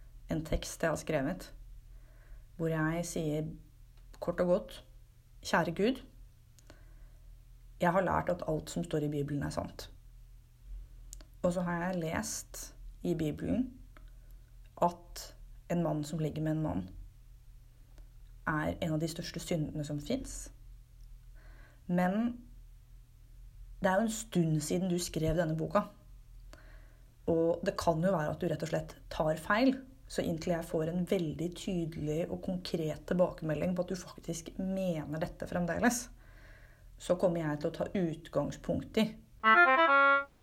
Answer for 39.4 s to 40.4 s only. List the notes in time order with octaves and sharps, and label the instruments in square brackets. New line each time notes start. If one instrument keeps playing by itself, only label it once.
[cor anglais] A3
F4
C4
E4
C#4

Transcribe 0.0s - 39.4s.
en tekst jeg har skrevet, hvor jeg sier kort og godt Kjære Gud. Jeg har lært at alt som står i Bibelen, er sant. Og så har jeg lest i Bibelen at en mann som ligger med en mann, er en av de største syndene som fins. Men det er jo en stund siden du skrev denne boka. Og det kan jo være at du rett og slett tar feil. Så inntil jeg får en veldig tydelig og konkret tilbakemelding på at du faktisk mener dette fremdeles, så kommer jeg til å ta utgangspunkt i,